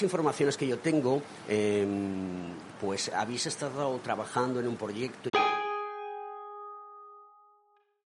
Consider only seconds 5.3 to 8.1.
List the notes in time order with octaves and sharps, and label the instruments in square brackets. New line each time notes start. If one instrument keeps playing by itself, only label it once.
[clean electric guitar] G#4 G5 G#5